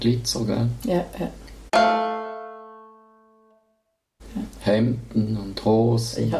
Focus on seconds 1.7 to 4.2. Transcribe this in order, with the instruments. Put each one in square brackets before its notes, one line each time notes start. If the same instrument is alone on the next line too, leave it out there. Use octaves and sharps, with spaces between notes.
[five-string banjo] A3 F5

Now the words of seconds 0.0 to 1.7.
Glitzer, gell? Ja, ja.